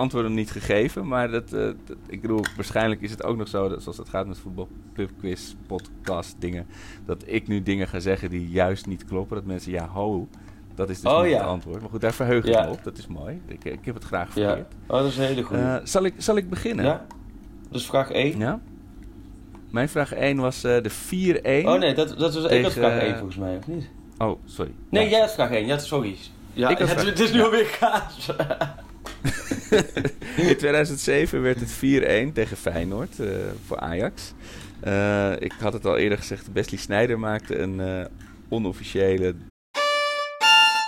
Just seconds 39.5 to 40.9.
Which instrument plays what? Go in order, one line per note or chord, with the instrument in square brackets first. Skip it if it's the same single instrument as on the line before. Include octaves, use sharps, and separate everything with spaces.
[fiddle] D5
A5 F6